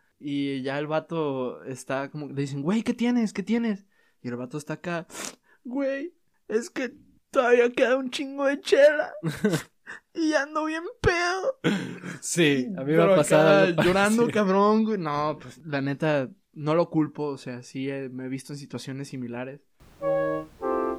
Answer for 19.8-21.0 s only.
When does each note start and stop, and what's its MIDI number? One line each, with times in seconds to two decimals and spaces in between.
20.02 20.39 51
20.02 20.39 73
20.62 20.93 60
20.62 20.93 64
20.62 20.93 65
20.62 20.93 67
20.62 20.93 69
20.62 20.93 72